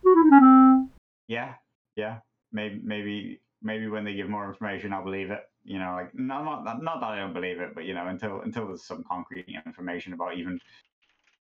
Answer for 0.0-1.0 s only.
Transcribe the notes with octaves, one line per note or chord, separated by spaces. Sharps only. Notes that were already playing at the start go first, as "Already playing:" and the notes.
F#4
E4
D#4
C#4
C4